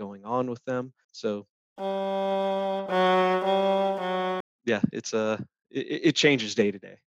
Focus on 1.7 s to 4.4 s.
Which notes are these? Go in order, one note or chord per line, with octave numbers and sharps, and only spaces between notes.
G3
F#3
G3
F#3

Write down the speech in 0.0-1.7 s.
going on with them. So